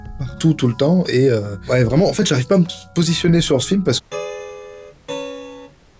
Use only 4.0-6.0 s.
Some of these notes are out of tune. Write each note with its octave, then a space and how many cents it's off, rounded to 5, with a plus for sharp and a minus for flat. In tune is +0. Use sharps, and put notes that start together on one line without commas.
G#4 +0 B4 +40 D5 +0
C#4 +0 B4 +0 A5 +45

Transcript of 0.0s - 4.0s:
partout, tout le temps. Et euh, ouais, vraiment, en fait, j'arrive pas à me positionner sur ce film parce